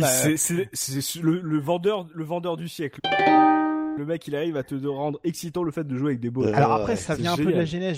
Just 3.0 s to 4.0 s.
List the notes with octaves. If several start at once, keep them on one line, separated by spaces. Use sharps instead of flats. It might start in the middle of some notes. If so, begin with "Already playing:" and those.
G5
D5
G4
D#4